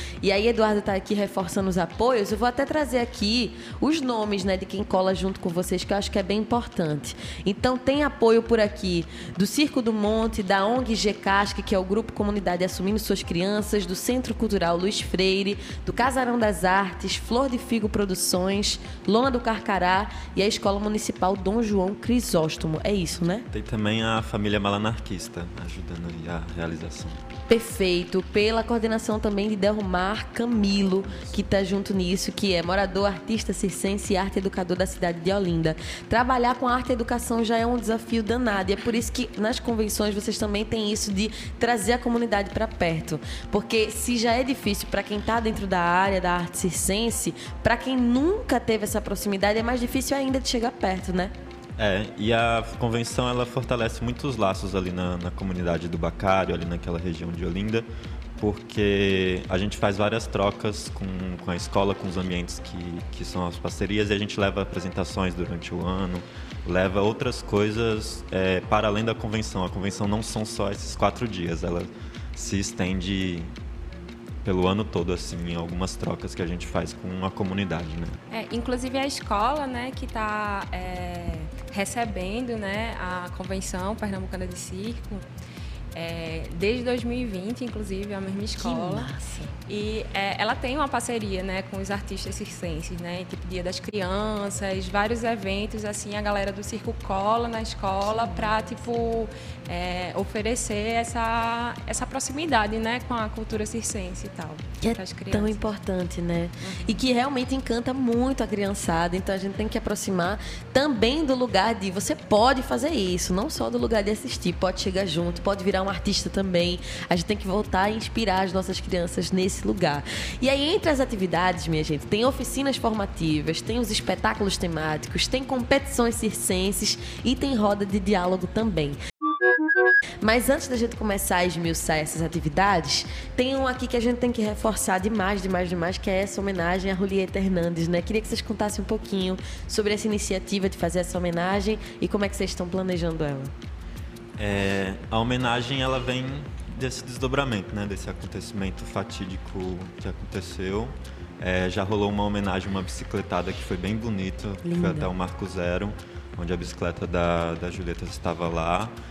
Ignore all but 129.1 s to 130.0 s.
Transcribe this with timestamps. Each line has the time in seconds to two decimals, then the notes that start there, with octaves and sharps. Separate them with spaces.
129.21 D#4 D6
129.39 F#4 B4 G#6
129.57 D#4
129.65 G#6
129.74 F#4 B4 G6
129.82 G#6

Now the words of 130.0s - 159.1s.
Mas antes da gente começar a esmiuçar essas atividades, tem um aqui que a gente tem que reforçar demais, demais, demais, que é essa homenagem a Julieta Hernandes, né? Queria que vocês contassem um pouquinho sobre essa iniciativa de fazer essa homenagem e como é que vocês estão planejando ela. É, a homenagem ela vem desse desdobramento, né, desse acontecimento fatídico que aconteceu. É, já rolou uma homenagem, uma bicicletada que foi bem bonito, que foi até o Marco Zero, onde a bicicleta da, da Julieta estava lá.